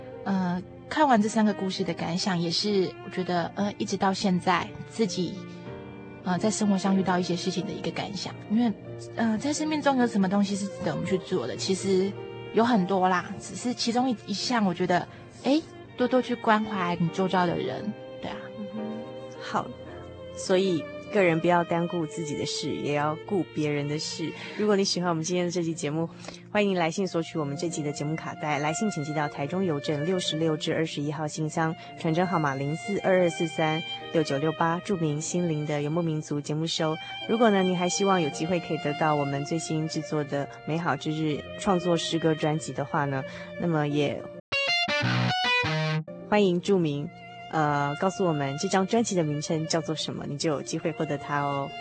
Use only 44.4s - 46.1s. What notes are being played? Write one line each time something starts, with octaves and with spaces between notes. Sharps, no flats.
C#5
F5
D4
B1
F#5
B4
D#3